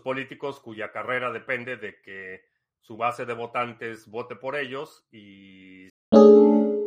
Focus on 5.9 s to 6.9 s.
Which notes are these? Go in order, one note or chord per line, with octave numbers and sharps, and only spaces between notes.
A3 C#4 D4 G#4 A4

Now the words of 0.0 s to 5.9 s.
políticos cuya carrera depende de que su base de votantes vote por ellos y